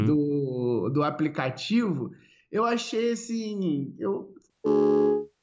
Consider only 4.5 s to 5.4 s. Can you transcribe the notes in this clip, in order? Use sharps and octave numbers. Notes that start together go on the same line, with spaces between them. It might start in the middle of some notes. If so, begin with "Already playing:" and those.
D2 G#4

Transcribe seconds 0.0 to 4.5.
do, do aplicativo, eu achei assim, eu,